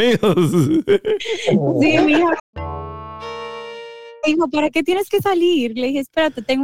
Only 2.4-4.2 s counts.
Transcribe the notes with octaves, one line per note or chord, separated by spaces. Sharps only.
E2 D3 A3
A#4 D5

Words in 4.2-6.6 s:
dijo, ¿para qué tienes que salir? Le dije, espérate, tengo